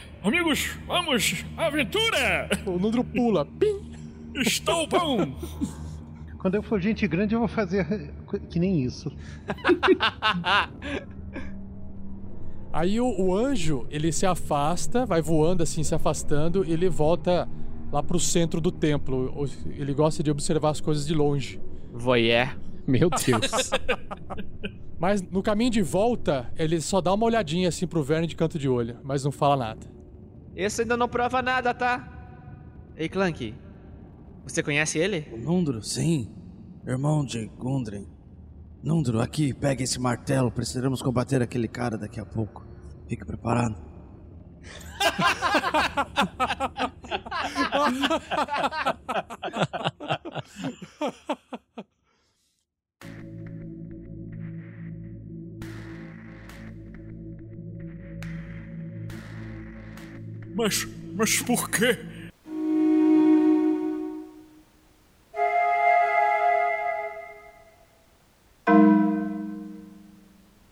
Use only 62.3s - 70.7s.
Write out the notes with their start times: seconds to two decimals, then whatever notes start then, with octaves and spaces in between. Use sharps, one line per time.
62.49 D#4 F#4
65.34 G#4 E5 F5
68.67 F#3 G#3 D#4 A#4 F5 C6